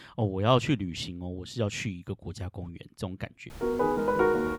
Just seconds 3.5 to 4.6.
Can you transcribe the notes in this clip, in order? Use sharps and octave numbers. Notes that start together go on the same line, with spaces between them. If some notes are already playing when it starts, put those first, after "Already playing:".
B3 F#4 A#4
D#3 G#4 B4
G#3 A#4
B4
D#3 F#4 A#4
D#2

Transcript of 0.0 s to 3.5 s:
哦，我要去旅行哦，我是要去一个国家公园这种感觉。